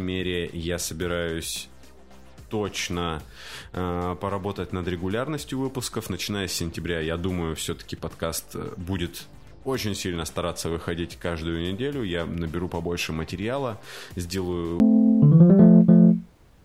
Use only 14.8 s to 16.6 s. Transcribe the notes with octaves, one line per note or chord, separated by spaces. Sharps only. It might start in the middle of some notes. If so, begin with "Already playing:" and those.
Already playing: A3 C4
D3
E3
F3
G3
F3 A3
F3 A3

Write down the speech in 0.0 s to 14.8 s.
мере, я собираюсь точно э, поработать над регулярностью выпусков. Начиная с сентября, я думаю, все-таки подкаст э, будет очень сильно стараться выходить каждую неделю. Я наберу побольше материала, сделаю